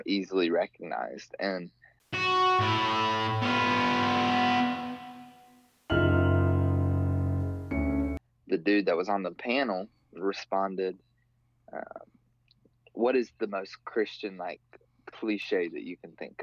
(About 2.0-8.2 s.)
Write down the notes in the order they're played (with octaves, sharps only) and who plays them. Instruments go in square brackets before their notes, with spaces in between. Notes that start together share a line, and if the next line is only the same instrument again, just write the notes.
[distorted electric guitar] F#4
A2 E4
B3 F4
[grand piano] F#1 D#4 F4 E5 F6 F#7
D2 C#4 C#7